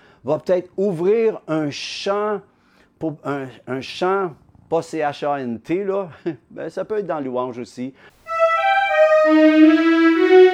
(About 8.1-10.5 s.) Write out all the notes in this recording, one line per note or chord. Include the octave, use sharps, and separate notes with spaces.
E5
G5
D#5
D#4
E4
F#4